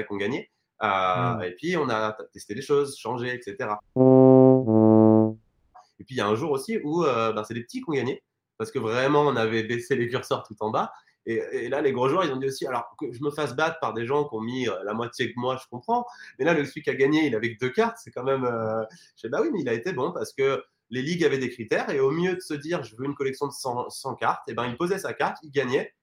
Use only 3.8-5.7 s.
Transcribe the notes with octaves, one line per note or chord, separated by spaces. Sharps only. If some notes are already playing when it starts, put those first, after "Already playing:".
C3
A2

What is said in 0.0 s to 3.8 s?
qui ont gagné. Euh, mm. Et puis, on a testé des choses, changé, etc.